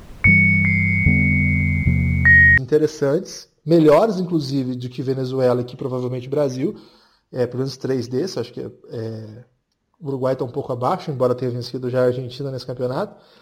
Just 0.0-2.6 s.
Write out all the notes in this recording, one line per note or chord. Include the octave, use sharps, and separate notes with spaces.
G2 E3 G3 C#7
C7
F2 D3 G3 B3
E2 C3 F3 A#3
A#6